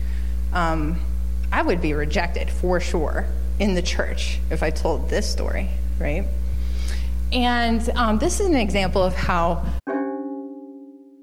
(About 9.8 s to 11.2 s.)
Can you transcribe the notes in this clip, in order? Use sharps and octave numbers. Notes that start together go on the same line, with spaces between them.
C#4 D4 G4 C5 E5 G#5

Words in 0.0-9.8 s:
um, I would be rejected for sure in the church if I told this story, right? And um, this is an example of how